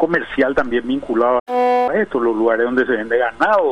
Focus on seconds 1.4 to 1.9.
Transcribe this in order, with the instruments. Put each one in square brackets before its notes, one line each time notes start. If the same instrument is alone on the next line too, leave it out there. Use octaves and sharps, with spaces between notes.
[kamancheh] B3